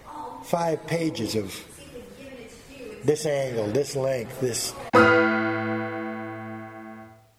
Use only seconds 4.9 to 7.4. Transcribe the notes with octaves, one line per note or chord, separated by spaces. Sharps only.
A2 B4 D#6 F6